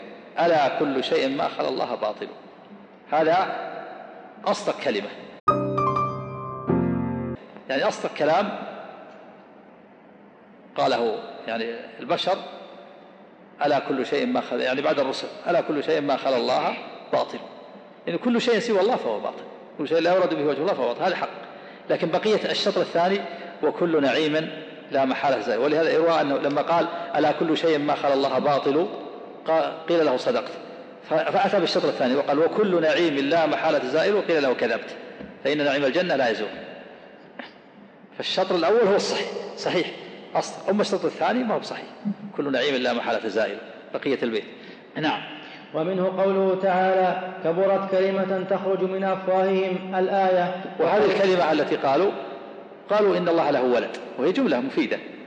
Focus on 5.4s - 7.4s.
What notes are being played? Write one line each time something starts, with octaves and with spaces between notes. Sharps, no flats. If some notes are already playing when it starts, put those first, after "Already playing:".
C2 C3 G3 D4 D#6
D6
C6
D6
F2 C3 G3 A#3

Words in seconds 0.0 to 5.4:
ألا كل شيء ما خلا الله باطل؟ هذا أصدق كلمة.